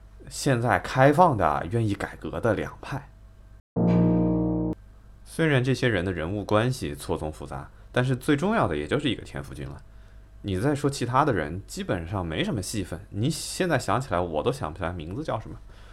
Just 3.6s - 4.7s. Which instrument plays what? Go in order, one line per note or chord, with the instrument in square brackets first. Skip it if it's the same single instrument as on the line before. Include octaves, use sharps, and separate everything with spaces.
[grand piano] A#1 A#2 F3 A#3 D#4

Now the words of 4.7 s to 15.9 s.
虽然这些人的人物关系错综复杂，但是最重要的也就是一个田福军了。你再说其他的人，基本上没什么戏份。你现在想起来，我都想不起来名字叫什么，